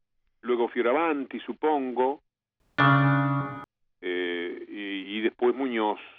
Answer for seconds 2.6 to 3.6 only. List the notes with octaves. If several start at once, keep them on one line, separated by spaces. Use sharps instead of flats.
C#3 D4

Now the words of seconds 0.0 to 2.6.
luego Fioravanti, supongo,